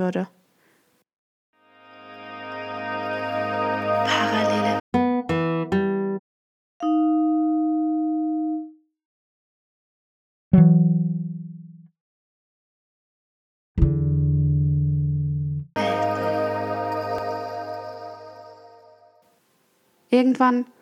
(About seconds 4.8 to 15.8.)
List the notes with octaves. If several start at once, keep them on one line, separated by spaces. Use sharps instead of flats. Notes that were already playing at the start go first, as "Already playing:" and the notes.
B3
E3
G3
D#4 F5
E3 F#3
E2 D3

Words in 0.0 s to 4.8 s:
würde. Parallele